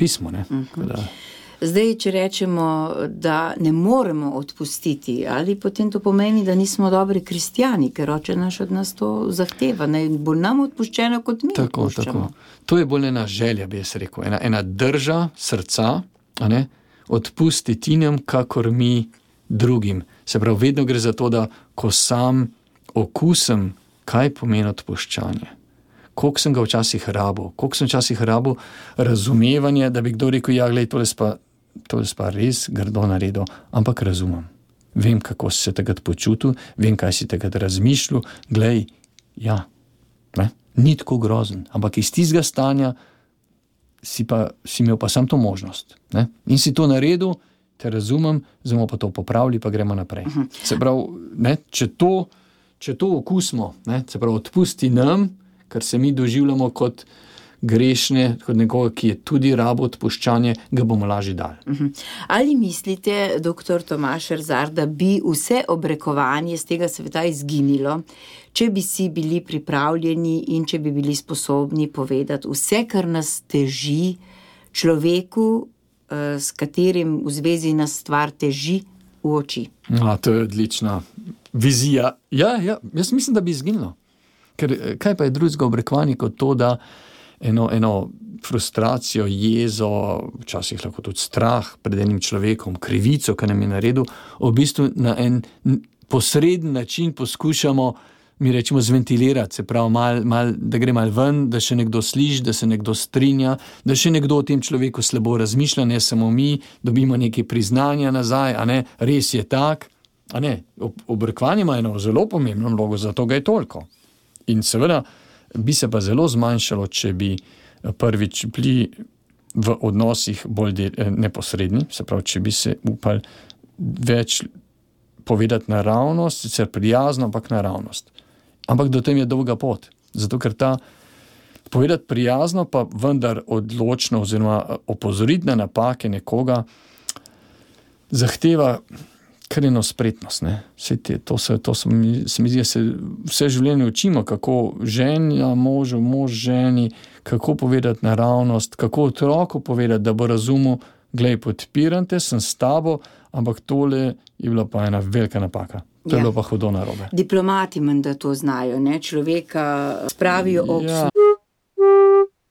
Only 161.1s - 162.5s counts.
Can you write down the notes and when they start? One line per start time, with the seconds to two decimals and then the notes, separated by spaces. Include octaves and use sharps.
161.16 G#4
161.78 G4